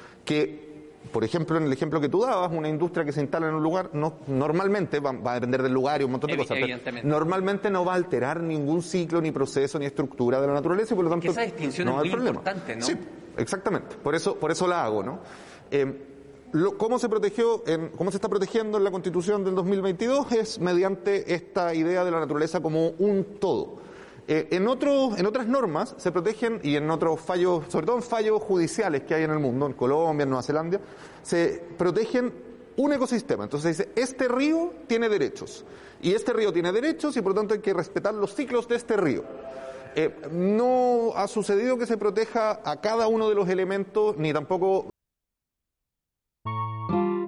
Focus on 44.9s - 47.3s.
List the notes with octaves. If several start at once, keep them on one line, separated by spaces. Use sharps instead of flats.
A2 A#5 C#6
G3 F4 A5 D6